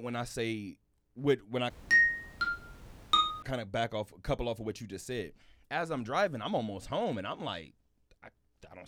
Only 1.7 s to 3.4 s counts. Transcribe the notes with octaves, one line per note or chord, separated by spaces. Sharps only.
A#6
F6
D#6